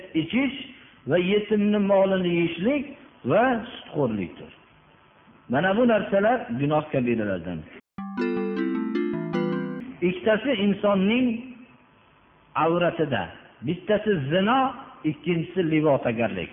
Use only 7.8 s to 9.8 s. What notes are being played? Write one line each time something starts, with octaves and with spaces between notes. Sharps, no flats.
G3
B3 F4 A4
G3
C4 E4
A3
D4 F4
E3
G3 B3 F4 B4
C4